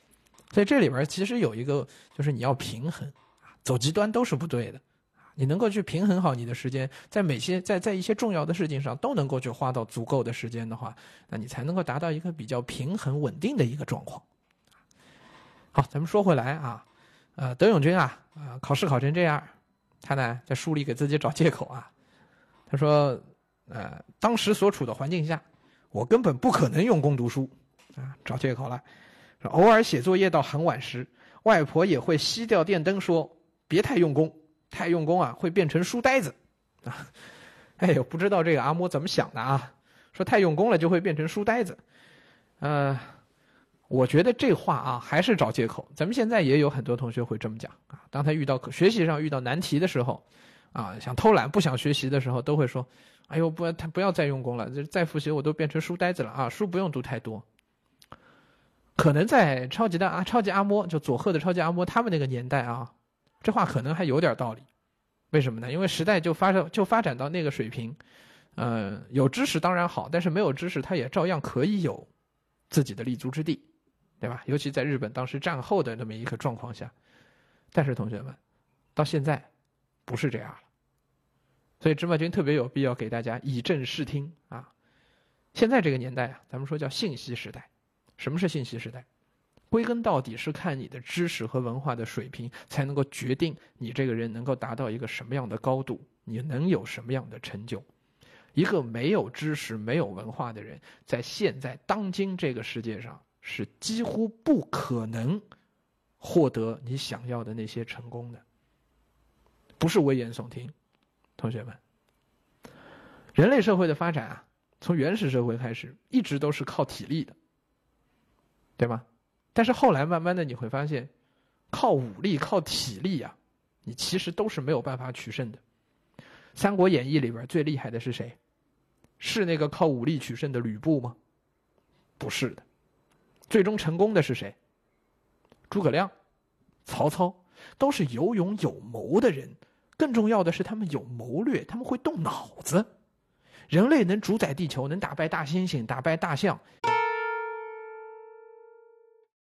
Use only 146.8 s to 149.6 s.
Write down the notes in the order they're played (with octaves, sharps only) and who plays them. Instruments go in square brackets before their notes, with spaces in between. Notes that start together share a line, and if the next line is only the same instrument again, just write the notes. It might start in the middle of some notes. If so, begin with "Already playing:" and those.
[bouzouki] A4 A#4